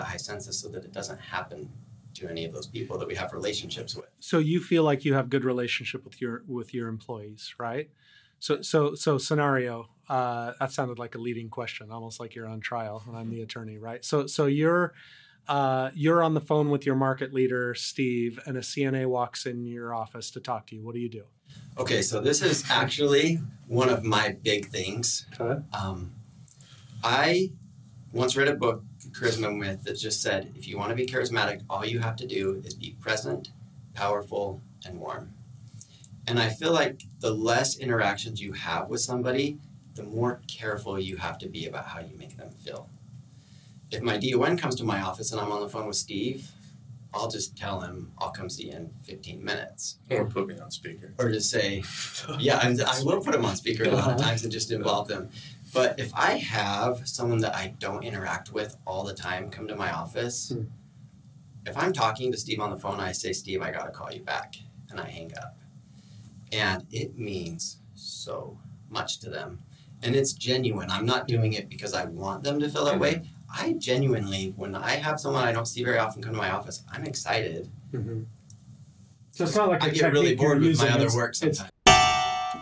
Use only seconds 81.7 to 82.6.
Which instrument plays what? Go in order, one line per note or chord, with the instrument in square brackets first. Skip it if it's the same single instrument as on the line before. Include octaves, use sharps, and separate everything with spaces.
[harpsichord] E5 F#5 G5 A5 A#5 D6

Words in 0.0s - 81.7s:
high census so that it doesn't happen to any of those people that we have relationships with. So you feel like you have good relationship with your with your employees, right? So so so scenario. Uh, that sounded like a leading question, almost like you're on trial and I'm the attorney, right? So so you're uh, you're on the phone with your market leader, Steve, and a CNA walks in your office to talk to you. What do you do? Okay, so this is actually one of my big things. Okay. Um, I once read a book, Charisma Myth, that just said if you want to be charismatic, all you have to do is be present, powerful, and warm. And I feel like the less interactions you have with somebody, the more careful you have to be about how you make them feel. If my DON comes to my office and I'm on the phone with Steve, I'll just tell him I'll come see you in 15 minutes. Or put me on speaker. Or just say, yeah, I'm, I will put them on speaker a lot of times and just involve them. But if I have someone that I don't interact with all the time come to my office, Hmm. if I'm talking to Steve on the phone, I say, Steve, I got to call you back. And I hang up. And it means so much to them. And it's genuine. I'm not doing it because I want them to feel that way. I genuinely, when I have someone I don't see very often come to my office, I'm excited. Mm-hmm. So it's not like I get really bored with using. my other it's, work it's sometimes.